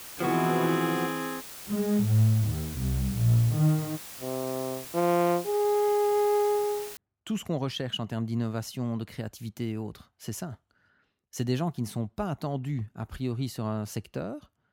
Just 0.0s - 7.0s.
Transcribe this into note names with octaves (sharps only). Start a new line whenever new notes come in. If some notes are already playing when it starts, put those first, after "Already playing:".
B2 E3 F3 B3 C4 F#4 G#4
G#3
A2
D#2
C2
A#1
D#3
C3
F3
G#4